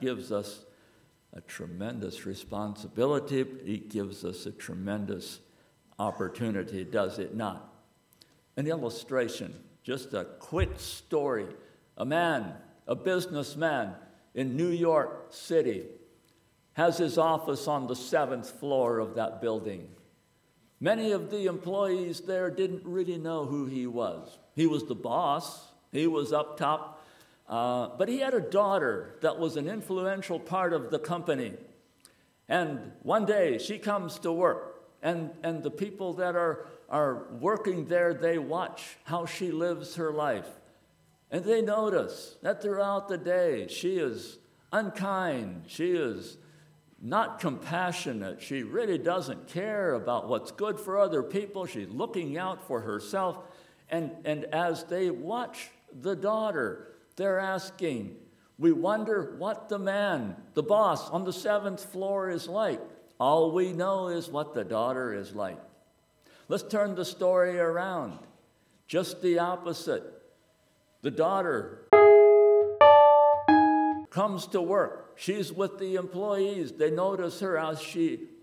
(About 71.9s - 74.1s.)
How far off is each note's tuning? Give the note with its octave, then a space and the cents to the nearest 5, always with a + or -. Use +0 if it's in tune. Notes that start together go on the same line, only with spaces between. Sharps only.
G#4 +0 E5 +0
D5 +0 A5 -5
D#4 +0 G#5 +0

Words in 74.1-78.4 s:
comes to work. She's with the employees. They notice her as she